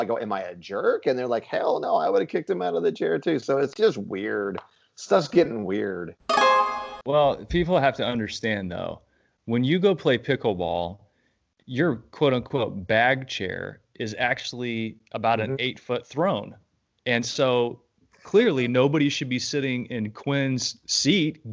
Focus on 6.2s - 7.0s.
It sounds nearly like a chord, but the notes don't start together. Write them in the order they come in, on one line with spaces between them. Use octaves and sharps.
D#5 D5 G#5 C5